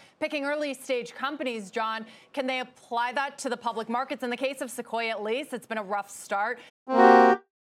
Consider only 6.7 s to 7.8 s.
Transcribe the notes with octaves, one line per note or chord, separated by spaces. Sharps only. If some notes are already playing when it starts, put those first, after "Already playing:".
A#3 C4 F#4 G4